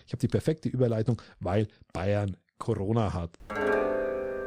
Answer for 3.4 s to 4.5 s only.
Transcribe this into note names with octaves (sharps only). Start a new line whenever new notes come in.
G#2
D3
C3
B2
C3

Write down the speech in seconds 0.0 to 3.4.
Ich habe die perfekte Überleitung, weil Bayern Corona hat.